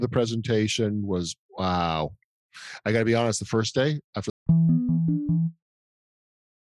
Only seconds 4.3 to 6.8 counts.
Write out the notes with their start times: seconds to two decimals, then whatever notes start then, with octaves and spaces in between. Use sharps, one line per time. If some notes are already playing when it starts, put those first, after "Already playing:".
4.49 E3
4.69 B3
4.89 E3
5.08 D4
5.29 E3